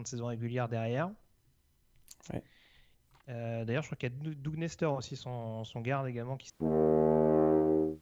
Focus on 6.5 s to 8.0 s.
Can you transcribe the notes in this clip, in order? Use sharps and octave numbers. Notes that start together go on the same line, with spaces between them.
D#2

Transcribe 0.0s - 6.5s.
de saison régulière derrière. Ouais. Euh, D'ailleurs, je crois qu'il y a Doug- Nestor aussi, son, son garde également, qui